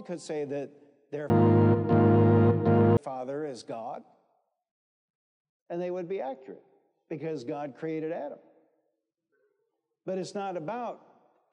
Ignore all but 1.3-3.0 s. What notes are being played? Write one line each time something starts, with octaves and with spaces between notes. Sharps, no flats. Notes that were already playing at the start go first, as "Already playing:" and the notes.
Already playing: G#2 D#3 A#3 F4
G#2 D#3 A#3 F4
G#2 D#3 A#3 F4